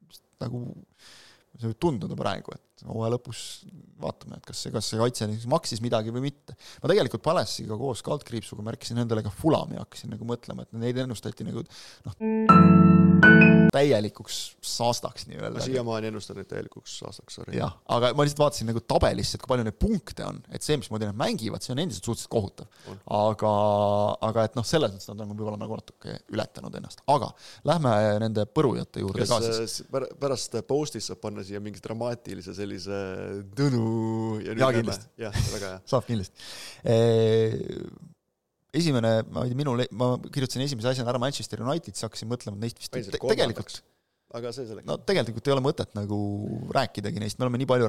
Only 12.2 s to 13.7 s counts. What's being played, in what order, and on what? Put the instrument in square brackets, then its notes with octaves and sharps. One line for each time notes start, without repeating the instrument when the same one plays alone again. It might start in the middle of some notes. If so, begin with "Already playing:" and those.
Already playing: [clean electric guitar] A3
[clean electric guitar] F#2 E3 A3 [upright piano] E6
[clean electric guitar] F#2 E3 A3 [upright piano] F#6
[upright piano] D#7